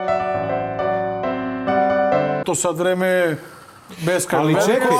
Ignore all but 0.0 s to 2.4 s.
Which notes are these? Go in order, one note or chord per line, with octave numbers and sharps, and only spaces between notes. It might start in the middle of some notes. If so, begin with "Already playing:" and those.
Already playing: F#3 D5 F#5
E5
D5 F#5
A1
F#5
C5 E5
F#3 D5 F#5
C4 C5 E5
G3 D5 F#5
D5 F#5
D3 C5 E5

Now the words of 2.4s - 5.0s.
to sad vreme beskrajno. Ali čekaj,